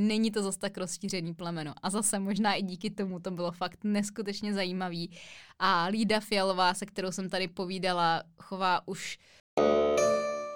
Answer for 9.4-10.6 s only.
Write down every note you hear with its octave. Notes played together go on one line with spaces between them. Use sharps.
D2
D5